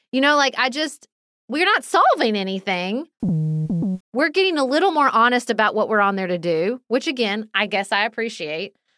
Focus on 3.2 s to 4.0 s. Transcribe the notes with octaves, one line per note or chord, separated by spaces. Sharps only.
E3
D#3
E3
F#3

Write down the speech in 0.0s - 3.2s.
You know, like I just, we're not solving anything.